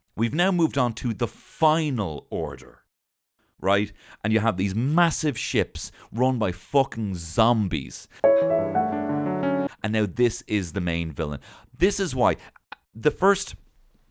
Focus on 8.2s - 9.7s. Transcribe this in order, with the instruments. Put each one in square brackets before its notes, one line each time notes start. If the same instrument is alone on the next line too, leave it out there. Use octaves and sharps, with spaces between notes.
[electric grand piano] E4 [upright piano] C#5
[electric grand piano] E3
[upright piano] E5
[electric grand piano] G2
[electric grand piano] A3 [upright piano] F#5
[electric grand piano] D4
D3
F#3
C#4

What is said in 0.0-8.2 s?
We've now moved on to the Final Order right? And you have these massive ships run by fucking zombies.